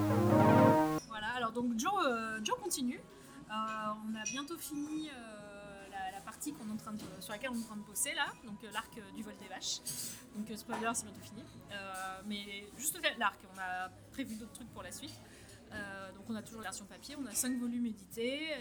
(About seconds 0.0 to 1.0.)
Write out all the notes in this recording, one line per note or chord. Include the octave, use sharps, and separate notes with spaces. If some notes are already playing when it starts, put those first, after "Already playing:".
Already playing: G#2
A#2
C#3 D#4
D#3
F3
D#3